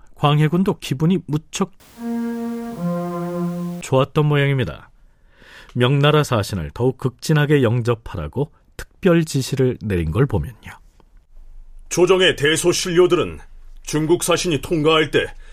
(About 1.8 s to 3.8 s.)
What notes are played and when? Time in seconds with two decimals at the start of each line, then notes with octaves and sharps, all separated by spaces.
1.95 A#3
2.76 F3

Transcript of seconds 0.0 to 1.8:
광해군도 기분이 무척